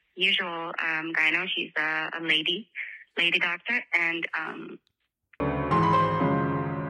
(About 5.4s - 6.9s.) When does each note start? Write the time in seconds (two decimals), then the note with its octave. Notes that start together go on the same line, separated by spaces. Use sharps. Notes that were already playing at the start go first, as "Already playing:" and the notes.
Already playing: D2 C#3 F#3 A3 D4 B4
5.71 G#1 G#2 E3 G#3 C6
5.83 B5
5.93 C5 C6
6.20 G#1 F#2 C#3 F3 G#3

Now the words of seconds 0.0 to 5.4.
usual, um, gyno. She's a, a lady, lady doctor and, um,